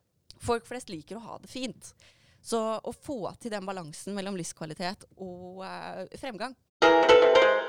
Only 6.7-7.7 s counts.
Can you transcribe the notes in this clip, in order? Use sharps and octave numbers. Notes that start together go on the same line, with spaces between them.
E3 G#4 A#4
C3
A4 B4
C3
A#4 C5
G#3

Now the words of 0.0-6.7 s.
Folk flest liker å ha det fint. Så å få til den balansen mellom livskvalitet og eh, fremgang,